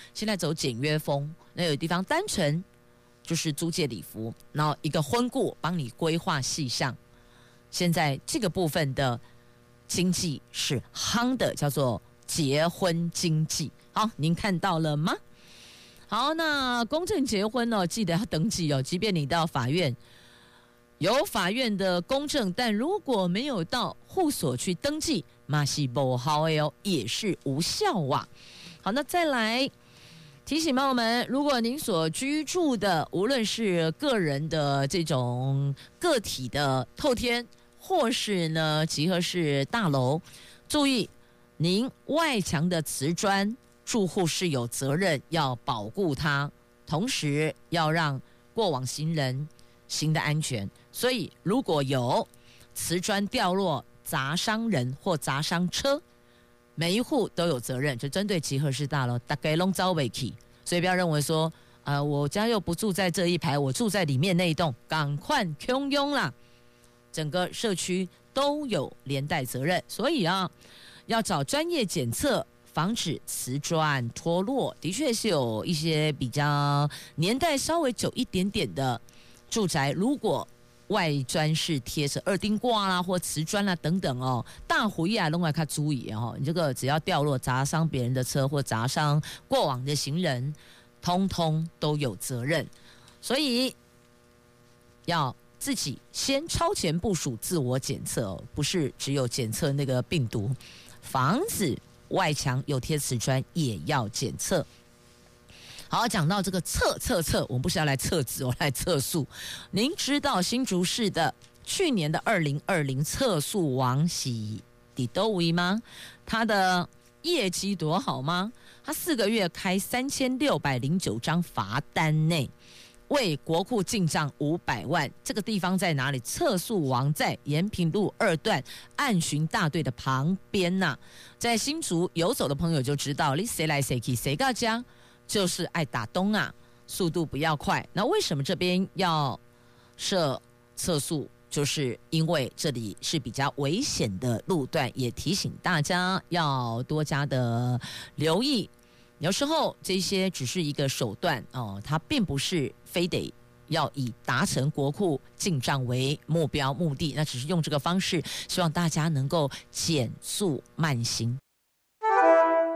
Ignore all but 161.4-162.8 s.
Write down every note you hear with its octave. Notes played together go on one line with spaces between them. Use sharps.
A4
G4
B4
E4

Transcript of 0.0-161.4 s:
现在走简约风，那有地方单纯就是租借礼服，然后一个婚顾帮你规划细项。现在这个部分的经济是夯的，叫做结婚经济。好，您看到了吗？好，那公证结婚哦，记得要登记哦，即便你到法院。有法院的公证，但如果没有到户所去登记，马西不好哦，也是无效啊。好，那再来提醒朋友们，如果您所居住的，无论是个人的这种个体的透天，或是呢集合式大楼，注意您外墙的瓷砖，住户是有责任要保护它，同时要让过往行人行的安全。所以，如果有瓷砖掉落砸伤人或砸伤车，每一户都有责任。就针对集合式大楼，大概拢遭尾气。所以不要认为说，呃，我家又不住在这一排，我住在里面那一栋，赶快汹涌啦！整个社区都有连带责任。所以啊，要找专业检测，防止瓷砖脱落。的确是有一些比较年代稍微久一点点的住宅，如果外砖是贴着二丁挂啦，或瓷砖啦等等哦，大户呀，另外看注意哦，你这个只要掉落砸伤别人的车或砸伤过往的行人，通通都有责任，所以要自己先超前部署自我检测哦，不是只有检测那个病毒，房子外墙有贴瓷砖也要检测。好，讲到这个测测测，我们不是要来测字，我来测速。您知道新竹市的去年的二零二零测速王喜迪都维吗？他的业绩多好吗？他四个月开三千六百零九张罚单内，为国库进账五百万。这个地方在哪里？测速王在延平路二段岸巡大队的旁边呐、在新竹游走的朋友就知道，你谁来谁去谁到家。就是爱打东啊，速度不要快。那为什么这边要设测速？就是因为这里是比较危险的路段，也提醒大家要多加的留意。有时候这些只是一个手段哦，它并不是非得要以达成国库进账为目标目的。那只是用这个方式，希望大家能够减速慢行。